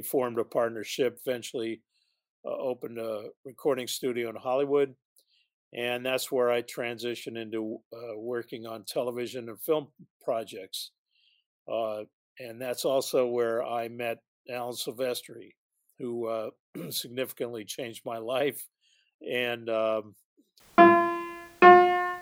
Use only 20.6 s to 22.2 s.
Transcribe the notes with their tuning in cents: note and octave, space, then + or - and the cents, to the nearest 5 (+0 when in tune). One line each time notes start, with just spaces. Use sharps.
F4 -35
F4 +40